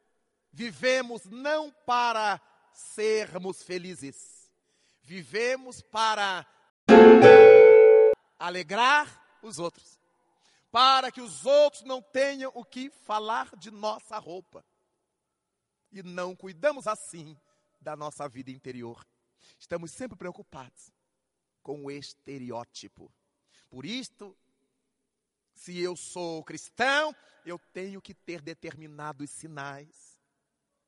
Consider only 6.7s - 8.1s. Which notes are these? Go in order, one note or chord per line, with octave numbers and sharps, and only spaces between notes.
A#3 C4 F4 F#4 G#4 A4
A4 B4 C#5 G5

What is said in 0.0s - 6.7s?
Vivemos não para sermos felizes, vivemos para